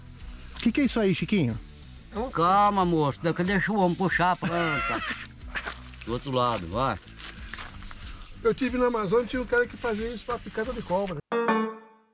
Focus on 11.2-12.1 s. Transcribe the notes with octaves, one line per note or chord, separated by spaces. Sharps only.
A#3
A3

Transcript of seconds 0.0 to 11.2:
O que, que é isso aí, Chiquinho? Calma, moço. Deixa deixa o homem puxar a planta. Do outro lado, vai. Eu tive na Amazônia, tinha um cara que fazia isso pra picada de cobra.